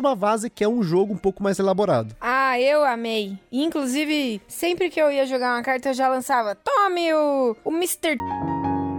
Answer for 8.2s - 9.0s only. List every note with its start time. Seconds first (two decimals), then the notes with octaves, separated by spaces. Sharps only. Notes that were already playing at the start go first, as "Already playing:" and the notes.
Already playing: F#2 A#5
8.31 G#5
8.39 C#3 E3
8.48 A#5
8.63 F#2 G#5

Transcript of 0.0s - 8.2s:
uma vaza que é um jogo um pouco mais elaborado. Ah, eu amei. Inclusive, sempre que eu ia jogar uma carta, eu já lançava: tome o, o Mr.